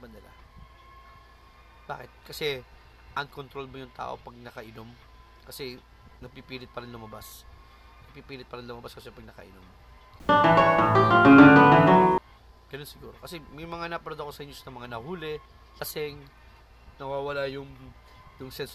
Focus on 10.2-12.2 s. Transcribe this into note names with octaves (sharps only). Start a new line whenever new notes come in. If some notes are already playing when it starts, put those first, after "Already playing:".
D4
E3
C#5
A2
G4
F4
C#3
D3
B3
E3
F#3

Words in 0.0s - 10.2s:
ba nila? Bakit? Kasi uncontrolled mo yung tao pag nakainom. Kasi napipilit pa rin lumabas. Napipilit pa rin lumabas kasi pag nakainom.